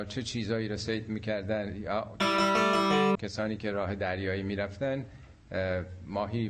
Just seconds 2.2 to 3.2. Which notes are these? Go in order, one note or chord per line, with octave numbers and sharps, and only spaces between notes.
G3 E4
E4
A3
E4
D3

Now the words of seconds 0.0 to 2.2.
چه چیزایی رو سید می‌کردن؟ یا